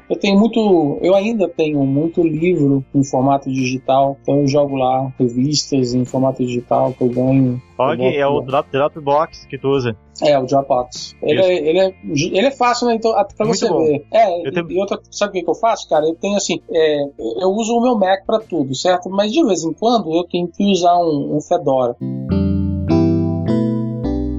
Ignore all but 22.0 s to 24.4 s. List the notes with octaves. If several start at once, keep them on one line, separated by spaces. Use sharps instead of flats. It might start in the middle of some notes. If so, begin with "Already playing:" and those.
Already playing: C3 G3 C4 E4
F2 D3 G3 D4
G2 E3 B3 E4 G4
B2 A3 E4 B4
B1 B2 B3 D4 G4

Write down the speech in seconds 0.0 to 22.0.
Eu tenho muito. Eu ainda tenho muito livro em formato digital. Então eu jogo lá revistas em formato digital que eu ganho. Og Eu é o Dropbox que tu usa. É, o Dropbox. Ele é, ele, é, ele é fácil, né? Então, até pra Muito você bom. ver. É, Eu e, tenho- outra, sabe o que, eu faço, cara? Eu tenho assim, é, eu uso o meu Mac pra tudo, certo? Mas de vez em quando eu tenho que usar um, um Fedora.